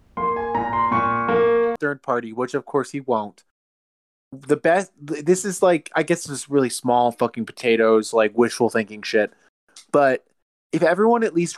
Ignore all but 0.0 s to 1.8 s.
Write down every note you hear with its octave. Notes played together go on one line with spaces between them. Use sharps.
A#3 C6
G#5
A#2 A#5
C6
A#2 C#6
A#3